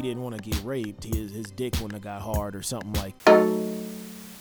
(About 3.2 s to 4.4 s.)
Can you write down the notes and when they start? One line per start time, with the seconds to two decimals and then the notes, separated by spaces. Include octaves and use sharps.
3.27 F#3 A3 D#4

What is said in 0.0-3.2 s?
didn't want to get raped, his his dick wouldn't have got hard or something like